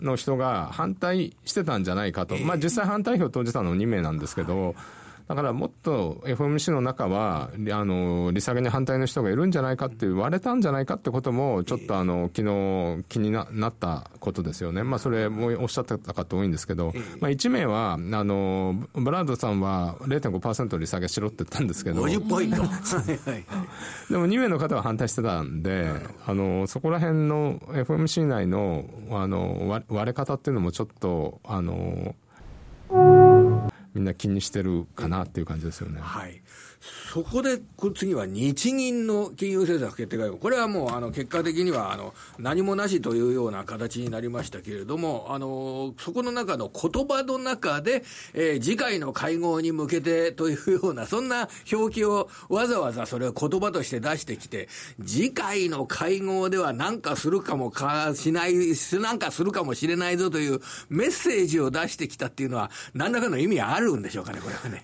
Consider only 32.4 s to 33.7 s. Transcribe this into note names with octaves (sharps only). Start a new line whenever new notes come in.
A1 G#2 D3 F#4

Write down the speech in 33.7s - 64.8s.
みんな気にしてるかなっていう感じですよね。はい。そこで、次は日銀の金融政策決定会合。これはもう、あの、結果的には、あの、何もなしというような形になりましたけれども、あの、そこの中の言葉の中で、えー、次回の会合に向けてというような、そんな表記をわざわざそれを言葉として出してきて、次回の会合では何かするかもかしない、なんかするかもしれないぞというメッセージを出してきたっていうのは、何らかの意味あるんでしょうかね、これはね。